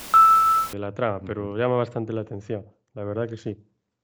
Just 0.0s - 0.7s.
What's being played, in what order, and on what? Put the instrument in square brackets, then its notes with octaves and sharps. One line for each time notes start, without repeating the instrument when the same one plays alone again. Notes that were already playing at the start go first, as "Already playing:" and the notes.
[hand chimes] E6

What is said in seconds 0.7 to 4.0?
de, la trama, pero llama bastante la atención, la verdad que sí.